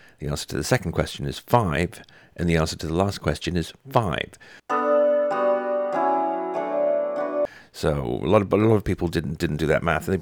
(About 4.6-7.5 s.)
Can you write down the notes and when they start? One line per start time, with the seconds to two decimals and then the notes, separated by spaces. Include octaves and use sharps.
4.69 B3 D4 A4
5.31 G3 B3 F#4
5.92 F#3 C#4 E4
6.54 F#3 A3 D4 A4
7.16 D4 F#4 B4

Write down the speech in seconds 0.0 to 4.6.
the answer to the second question is five, and the answer to the last question is five.